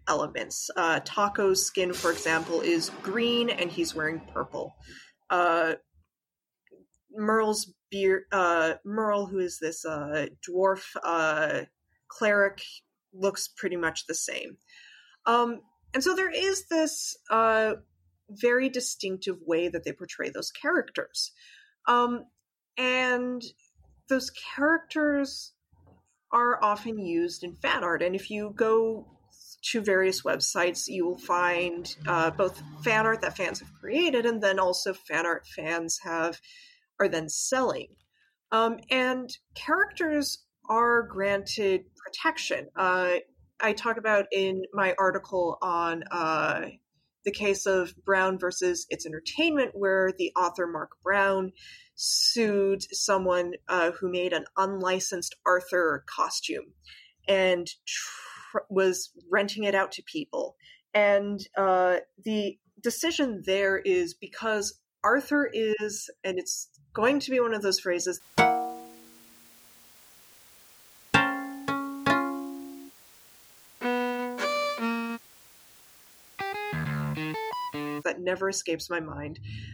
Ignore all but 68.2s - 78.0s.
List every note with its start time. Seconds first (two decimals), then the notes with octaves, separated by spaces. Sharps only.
68.38 A#3 E4 F#5
71.14 C#4 C5 F5 G5 A5 A#5
71.68 C#4
72.06 C#4 F4
73.81 B3
74.38 D5
74.80 A#3
76.41 G4
76.54 G#4
76.73 D#2
76.86 D2
77.17 D#3
77.34 A4
77.53 B5
77.74 D3